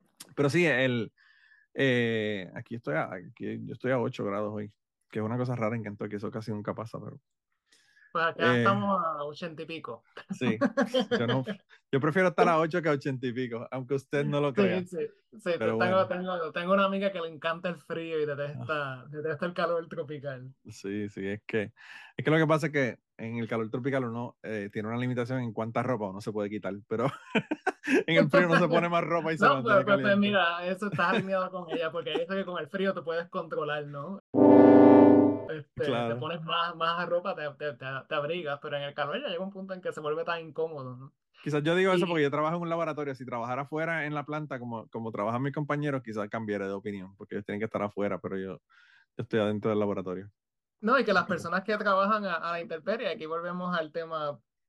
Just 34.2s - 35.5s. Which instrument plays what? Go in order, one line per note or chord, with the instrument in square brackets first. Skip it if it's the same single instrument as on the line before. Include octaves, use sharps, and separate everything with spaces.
[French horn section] G#2 C3 B3 D4